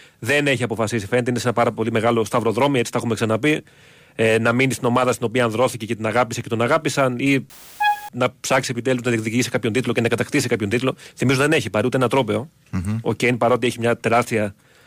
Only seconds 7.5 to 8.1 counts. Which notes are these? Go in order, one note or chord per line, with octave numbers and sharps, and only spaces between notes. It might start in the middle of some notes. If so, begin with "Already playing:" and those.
G#5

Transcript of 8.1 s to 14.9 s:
να ψάξει επιτέλους να διεκδικήσει κάποιον τίτλο και να κατακτήσει κάποιον τίτλο. Θυμίζω δεν έχει πάρει ούτε ένα τρόπαιο. Ο Κέιν παρότι έχει μια τεράστια